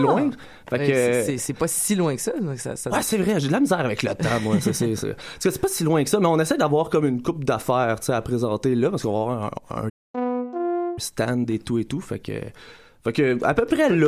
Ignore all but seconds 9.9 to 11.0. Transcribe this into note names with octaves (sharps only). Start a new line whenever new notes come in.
B3
F4